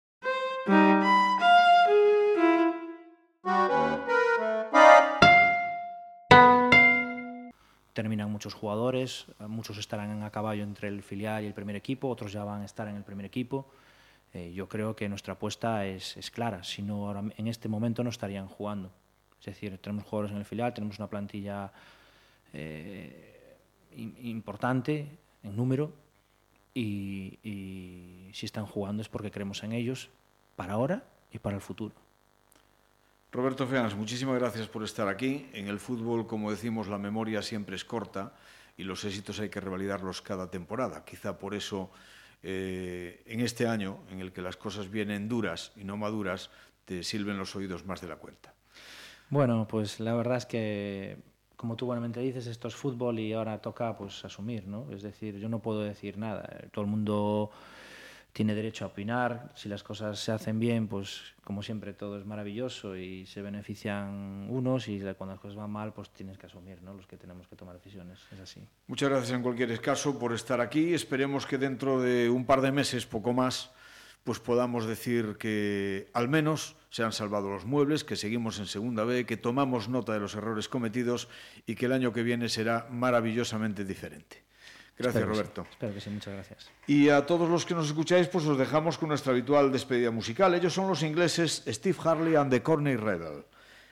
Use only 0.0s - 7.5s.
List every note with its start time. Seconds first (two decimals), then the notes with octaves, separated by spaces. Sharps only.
0.24 C5
0.67 G3 D#4
1.02 B5
1.40 F5
1.87 G#4
2.37 E4 F4
3.46 G3 F#4
3.69 D#2 C#4 B4
4.07 A#4 B4
4.38 A3
4.74 C#4 D#4 D5 D#5 F5 B5
5.22 F5
6.31 B3
6.72 F5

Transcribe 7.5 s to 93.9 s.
Terminan muchos jugadores, muchos estarán a caballo entre el filial y el primer equipo, otros ya van a estar en el primer equipo eh, yo creo que nuestra apuesta es, es clara, si no ahora, en este momento no estarían jugando. Es decir, tenemos jugadores en el filial, tenemos una plantilla eh, importante en número y, y si están jugando es porque creemos en ellos para ahora y para el futuro. Roberto Feans, muchísimas gracias por estar aquí. En el fútbol, como decimos, la memoria siempre es corta y los éxitos hay que revalidarlos cada temporada. Quizá por eso eh, en este año, en el que las cosas vienen duras y no maduras, te sirven los oídos más de la cuenta. Bueno, pues la verdad es que, como tú buenamente dices, esto es fútbol y ahora toca pues asumir, ¿no? Es decir, yo no puedo decir nada. Todo el mundo tiene derecho a opinar. Si las cosas se hacen bien, pues como siempre todo es maravilloso y se benefician unos y cuando las cosas van mal, pues tienes que asumir, ¿no? Los que tenemos que tomar decisiones. Es así. Muchas gracias en cualquier caso por estar aquí. Esperemos que dentro de un par de meses, poco más, pues podamos decir que al menos se han salvado los muebles, que seguimos en segunda B, que tomamos nota de los errores cometidos y que el año que viene será maravillosamente diferente. Gracias, Roberto. Espero que sí, muchas gracias. Y a todos los que nos escucháis, pues os dejamos con nuestra habitual despedida musical. Ellos son los ingleses Steve Harley and the Corny Redel.